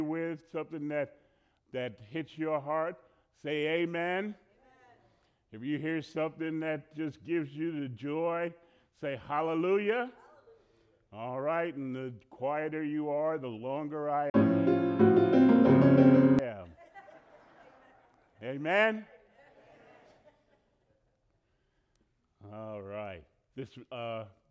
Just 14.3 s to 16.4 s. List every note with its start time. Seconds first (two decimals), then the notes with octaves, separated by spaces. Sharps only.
14.34 A2 F3 C#4
14.67 F4
14.99 A2 F3 F#4
15.16 F4
15.33 C4
15.49 A#3
15.65 F#2 C#3 F3 C4
15.81 C#4
15.98 C4
16.14 C4